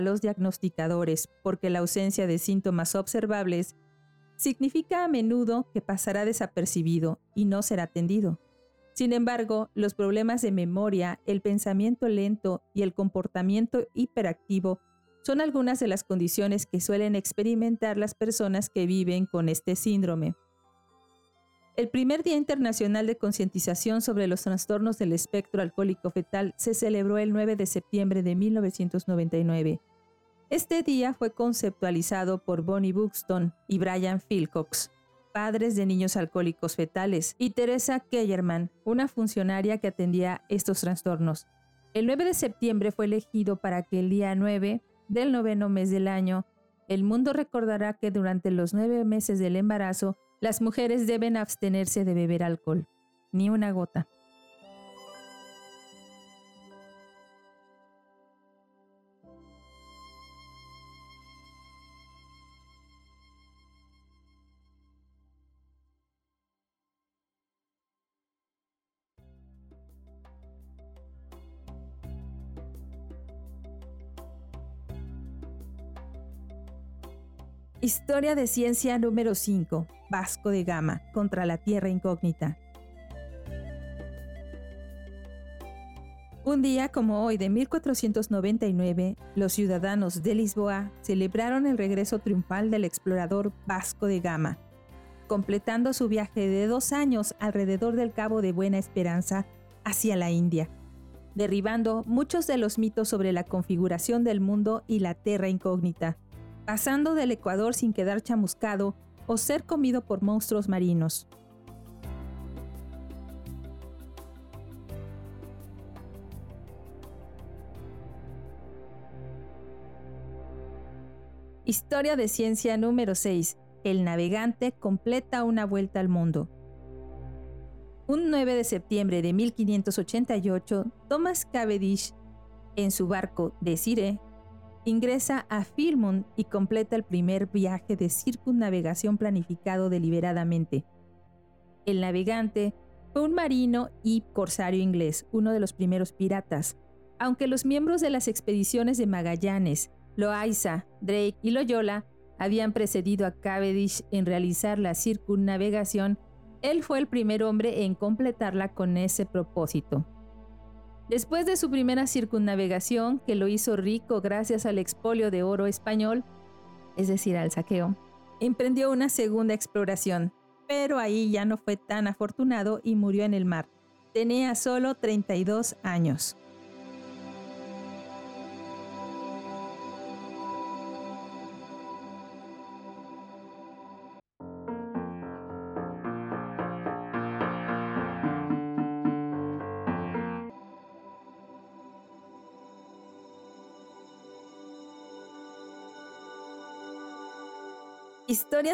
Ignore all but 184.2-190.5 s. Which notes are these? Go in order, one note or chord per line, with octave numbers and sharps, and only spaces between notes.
F1
A#3
F2
F1
F1
A#1
A#2
A#1
A#1
A#1
A#2
A#1
A#2
F2
D3
D3
D3
D3
G1
G1
F2
A#3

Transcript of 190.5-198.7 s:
Historia